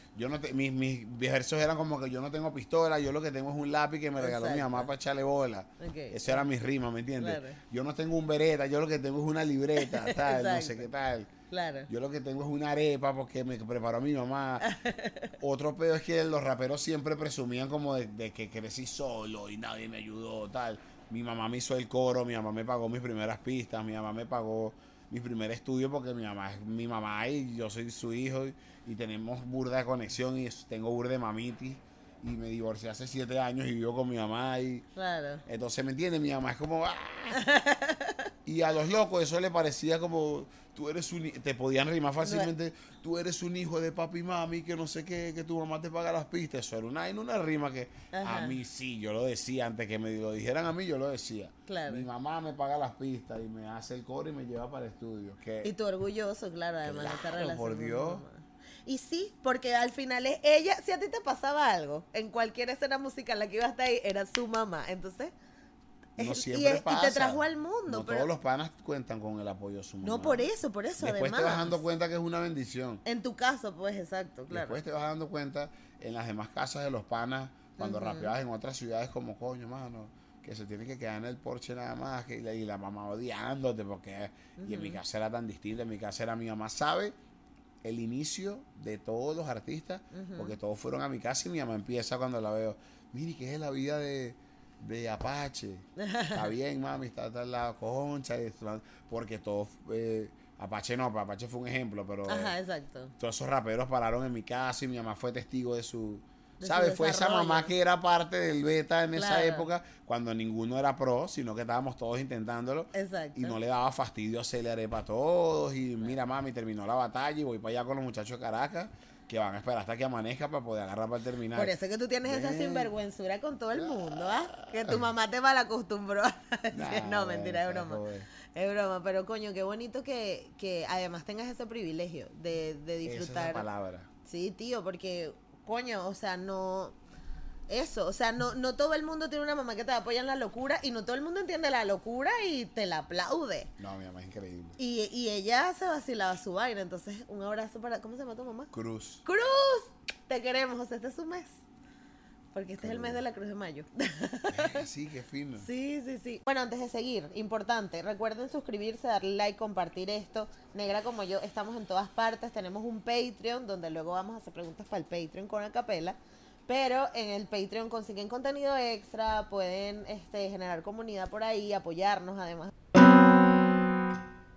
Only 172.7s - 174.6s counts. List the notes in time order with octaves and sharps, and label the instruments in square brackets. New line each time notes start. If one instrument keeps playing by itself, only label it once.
[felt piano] F#3 B3 C4